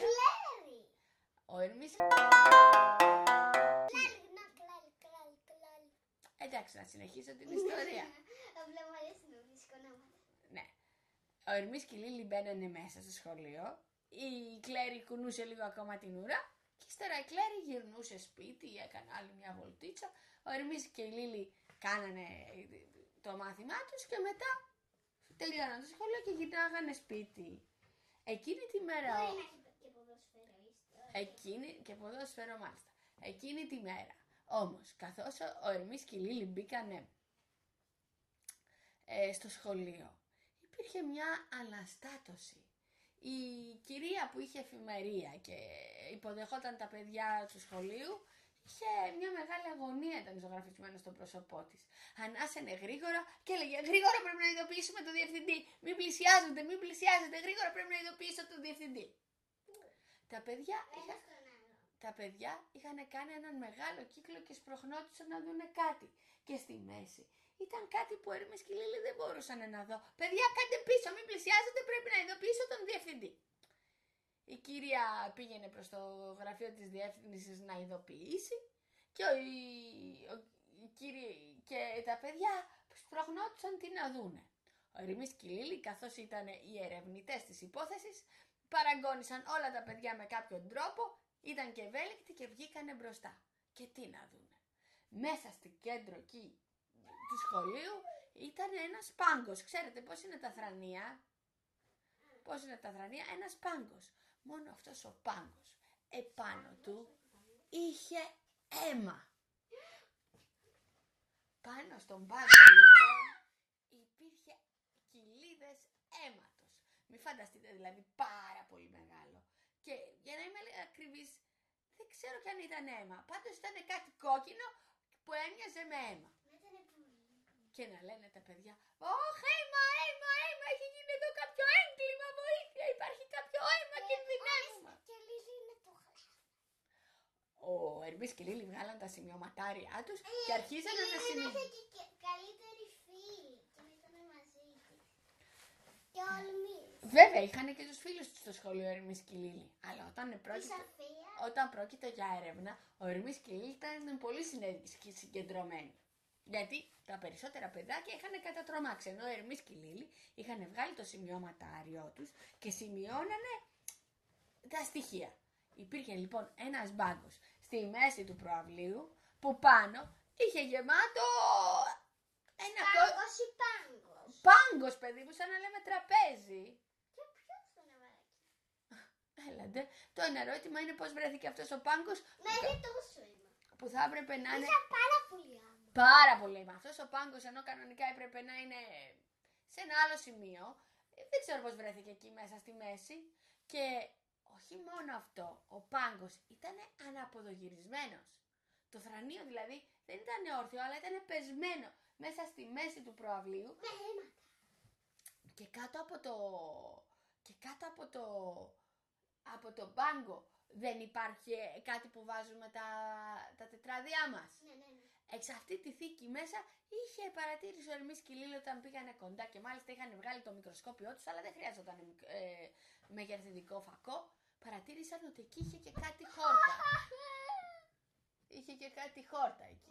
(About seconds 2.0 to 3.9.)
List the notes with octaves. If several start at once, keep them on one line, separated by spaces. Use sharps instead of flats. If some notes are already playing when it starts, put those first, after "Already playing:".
Already playing: F3
B4
B3
B4
C3
C5
G#3
F3
B3
C3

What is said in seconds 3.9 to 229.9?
Κλάρι, Εντάξει, να συνεχίσω την ιστορία. Απλά μου αρέσει να βρίσκω ονόματα. Ναι. Ο Ερμής και η Λίλη μπαίνανε μέσα στο σχολείο. Η Κλέρι κουνούσε λίγο ακόμα την ουρά. Και ύστερα η Κλέρι γυρνούσε σπίτι, έκανε άλλη μια βολτίτσα. Ο Ερμής και η Λίλη κάνανε το μάθημά τους και μετά τελειώναν το σχολείο και γυρνάγανε σπίτι. Εκείνη τη μέρα... Μπορεί ο- να έχει και ποδοσφαίρο είστε. Εκείνη και ποδόσφαιρο μάλιστα. Εκείνη τη μέρα. Όμως, καθώς ο- ο Ερμής και η Λίλη μπήκανε ε, στο σχολείο, υπήρχε μια αναστάτωση. Η κυρία που είχε εφημερία και υποδεχόταν τα παιδιά του σχολείου, είχε μια μεγάλη αγωνία ήταν ζωγραφισμένος στο πρόσωπό της. Ανάσαινε γρήγορα και έλεγε γρήγορα πρέπει να ειδοποιήσουμε τον διευθυντή. Μην πλησιάζετε, μην πλησιάζετε, γρήγορα πρέπει να ειδοποιήσω τον διευθυντή. Τα παιδιά Ένας είχαν στον άλλο. Τα παιδιά είχαν κάνει έναν μεγάλο κύκλο και σπροχνόντουσαν να δούνε κάτι. Και στη μέση ήταν κάτι που ο Ερμής και η Λίλη δεν μπορούσαν να δω. Παιδιά, κάντε πίσω, μην πλησιάζετε, πρέπει να ειδοποιήσω τον διευθυντή. Η κυρία πήγαινε προς το γραφείο της διεύθυνσης να ειδοποιήσει και, ο, η, ο- οι κύριοι και τα παιδιά σπροχνόντουσαν τι να δούνε. Ο Ερμής και η Λίλη, καθώς ήταν οι ερευνητές της υπόθεσης, παραγκώνησαν όλα τα παιδιά με κάποιον τρόπο, ήταν και ευέλικτοι και βγήκανε μπροστά. Και τι να δούνε. Μέσα στην κέντρο εκεί του σχολείου ήταν ένας πάγκος. Ξέρετε πώς είναι τα θρανία; Πώς είναι τα θρανία; Ένας πάγκος. Μόνο αυτός ο πάγκος επάνω του είχε αίμα. Πάνω στον πάγκο λοιπόν υπήρχε κοιλίδες αίματος. Μην φανταστείτε δηλαδή πάρα πολύ μεγάλο. Και για να είμαι ακριβής, δεν ξέρω κι αν ήταν αίμα. Πάντως ήταν κάτι κόκκινο που έμοιαζε με αίμα. Και να λένε τα παιδιά, Ωχ, αίμα, αίμα, αίμα, έχει γίνει εδώ κάποιο έγκλημα, βοήθεια, υπάρχει κάποιο αίμα, κινδυνεύουμε. Και Λίλη είναι το χλάφ. Ο Ερμής και η Λίλη βγάλαν τα σημειωματάρια τους Ε, και αρχίζαν να τα Είχε σημειώνουν. και, και καλύτερη φίλη και ήταν μαζί της. Και όλοι εμείς. Βέβαια, είχαν και τους φίλους τους στο σχολείο ο Ερμής και η Λίλη. Αλλά όταν Η πρόκειται, Σαφία. όταν πρόκειται για έρευνα, ο Ερμής και η Λίλη ήταν πολύ συνε- συγκεντρωμένοι. Γιατί τα περισσότερα παιδάκια είχαν κατατρομάξει, ενώ ο Ερμής και η Λίλη είχαν βγάλει το σημειώματάριό τους και σημειώνανε τα στοιχεία. Υπήρχε λοιπόν ένας μπάγκος στη μέση του προαυλίου που πάνω είχε γεμάτο ένα κο... Πάγκος ή πάγκος. πάγκος παιδί μου σαν να λέμε τραπέζι. Και ποιος τον έβαλε εκεί. Έλατε. Το ένα ερώτημα είναι πώς βρέθηκε αυτός ο πάγκος Μέχρι τόσο είμαι. που θα έπρεπε να είναι Είχα πάρα πολύ άμμο. πάρα πολύ. Μα αυτός ο πάγκος ενώ κανονικά έπρεπε να είναι σε ένα άλλο σημείο. ε, Δεν ξέρω πώς βρέθηκε εκεί μέσα στη μέση. Και όχι μόνο αυτό, ο πάγκος ήταν αναποδογυρισμένος. Το θρανίο δηλαδή δεν ήταν όρθιο αλλά ήταν πεσμένο μέσα στη μέση του προαυλίου Με αίματα. Και κάτω από το και κάτω από το από το μπάγκο δεν υπάρχει ε, κάτι που βάζουμε τα, τα τετράδια μας. Ναι, ναι, ναι. Εξ αυτή τη θήκη μέσα είχε παρατήρηση ο Ερμής και η Λίλη όταν πήγανε κοντά και μάλιστα είχαν βγάλει το μικροσκόπιό τους αλλά δεν χρειάζονταν ε, μεγεθυντικό φακό. Παρατήρησαν ότι εκεί είχε και κάτι χόρτα. Είχε και κάτι χόρτα εκεί.